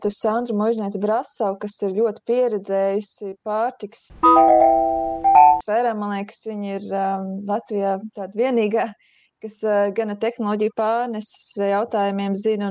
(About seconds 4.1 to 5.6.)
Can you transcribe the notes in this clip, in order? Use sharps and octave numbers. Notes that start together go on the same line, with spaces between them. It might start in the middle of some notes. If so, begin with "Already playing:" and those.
E4 B4 B5 D#6
E5 G5
D#5 F#5
E5 G5
G5
F#5 A5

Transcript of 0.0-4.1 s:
te Sandru Možņēti Brasavu, kas ir ļoti pieredzējusi pārtikas